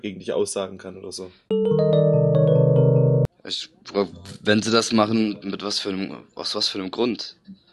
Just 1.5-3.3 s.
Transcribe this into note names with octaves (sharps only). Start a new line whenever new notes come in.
G3 A4
A#4
D#3
D#5
D#3 D5
C3
D#3 C#5
B4
C3
C3 A#4
C3